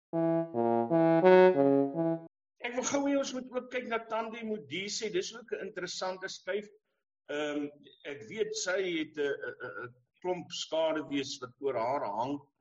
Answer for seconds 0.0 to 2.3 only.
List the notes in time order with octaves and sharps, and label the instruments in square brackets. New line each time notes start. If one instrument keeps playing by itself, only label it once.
[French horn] E3
A#2
E3
F#3
C#3
E3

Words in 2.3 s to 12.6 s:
ek wil gou hê ons moet ook kyk na Tandi Modise. Dis ook 'n interessante skuif. Ehm um, ek weet sy het 'n 'n klomp skade wees wat oor haar hang